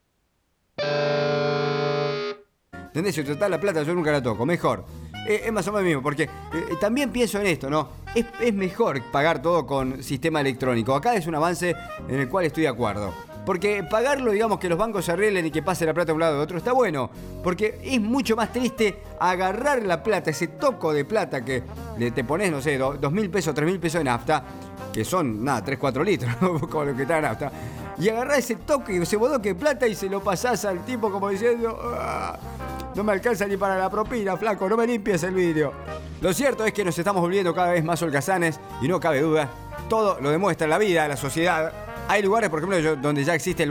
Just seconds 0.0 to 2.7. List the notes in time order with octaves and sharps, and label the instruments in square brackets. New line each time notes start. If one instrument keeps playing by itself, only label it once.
[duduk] D3 [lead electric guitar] G#4 D5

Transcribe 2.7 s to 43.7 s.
¿Entendés? Si total la plata yo nunca la toco. Mejor. Eh, es más o menos lo mismo, porque eh, eh, también pienso en esto, ¿no? Es, es mejor pagar todo con sistema electrónico. Acá es un avance en el cual estoy de acuerdo. Porque pagarlo, digamos, que los bancos se arreglen y que pase la plata de un lado de otro, está bueno. Porque es mucho más triste agarrar la plata, ese toco de plata que te pones, no sé, dos mil pesos, tres mil pesos de nafta, que son, nada, 3, 4 litros, como lo que está nafta. Y agarrar ese toque, ese bodoque de plata y se lo pasás al tipo como diciendo, ah, no me alcanza ni para la propina, flaco, no me limpies el vidrio. Lo cierto es que nos estamos volviendo cada vez más holgazanes y no cabe duda, todo lo demuestra la vida, la sociedad, hay lugares, por ejemplo, donde ya existe el